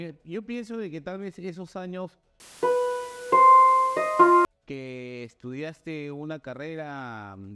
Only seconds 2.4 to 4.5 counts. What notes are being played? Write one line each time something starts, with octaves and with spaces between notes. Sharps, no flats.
B4
C5
D#5
F4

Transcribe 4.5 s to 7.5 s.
que estudiaste una carrera